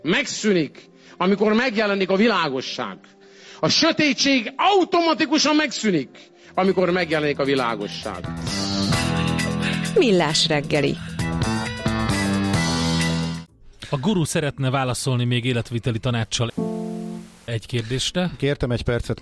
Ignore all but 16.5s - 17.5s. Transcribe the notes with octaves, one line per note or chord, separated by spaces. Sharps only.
F3 A3